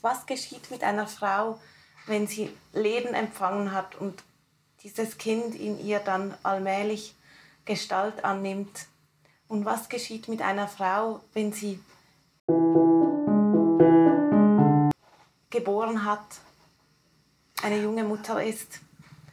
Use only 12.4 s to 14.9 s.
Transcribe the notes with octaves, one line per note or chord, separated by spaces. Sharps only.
E3
E3
D4
G#3
E3
E3
D4
G#3
D3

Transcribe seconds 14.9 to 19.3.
geboren hat, eine junge Mutter ist?